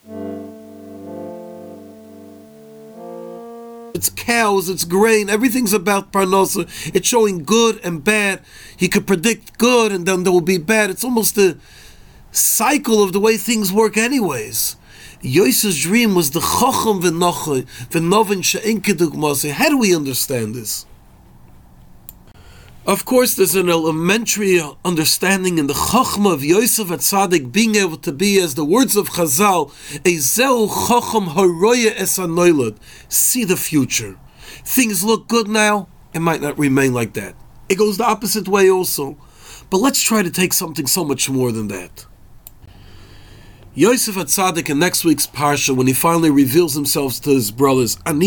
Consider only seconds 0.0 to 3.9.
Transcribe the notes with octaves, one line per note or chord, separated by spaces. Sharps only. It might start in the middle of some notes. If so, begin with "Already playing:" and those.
G2 A3
G2
F3 A3
G2
G2
D3
F3 A#3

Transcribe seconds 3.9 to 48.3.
It's cows, it's grain, everything's about Parnasa. It's showing good and bad. He could predict good and then there will be bad. It's almost a cycle of the way things work, anyways. Yosef's dream was the Chacham v'Nochai, v'Novin she'en How do we understand this? Of course, there's an elementary understanding in the Chachma of Yosef Atzadik being able to be, as the words of Chazal, a Zeu Chacham Haroya Esanoilad, see the future. Things look good now, it might not remain like that. It goes the opposite way also. But let's try to take something so much more than that. Yosef Atzadik in next week's parsha, when he finally reveals himself to his brothers, Ani